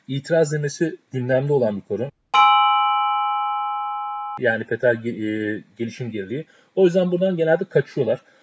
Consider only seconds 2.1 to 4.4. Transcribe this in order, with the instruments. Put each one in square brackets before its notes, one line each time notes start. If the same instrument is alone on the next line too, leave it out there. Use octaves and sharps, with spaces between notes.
[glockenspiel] G#5 C6 E6 D7 F#7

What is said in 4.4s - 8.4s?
Yani fetal e, gelişim geriliği. O yüzden buradan genelde kaçıyorlar.